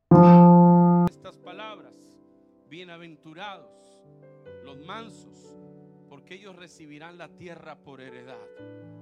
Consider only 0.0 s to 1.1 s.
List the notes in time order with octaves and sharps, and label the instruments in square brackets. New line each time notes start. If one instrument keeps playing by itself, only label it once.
[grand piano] F3